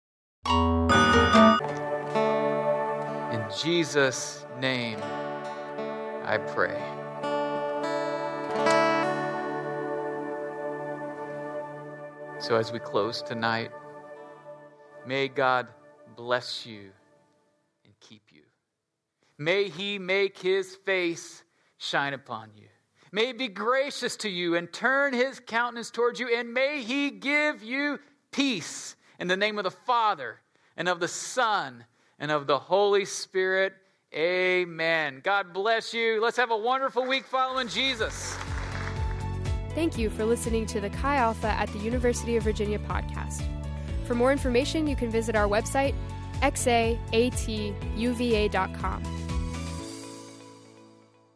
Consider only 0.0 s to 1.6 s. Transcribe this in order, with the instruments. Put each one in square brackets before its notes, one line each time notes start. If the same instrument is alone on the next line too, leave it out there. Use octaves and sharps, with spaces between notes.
[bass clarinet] E2 [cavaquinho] A#5 B5 C#6
[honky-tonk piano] G1 D#2 [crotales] D#6 F#6
[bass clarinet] E2 [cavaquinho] A#4
[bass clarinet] A3 [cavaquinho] D#4 C5 D6 [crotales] D#6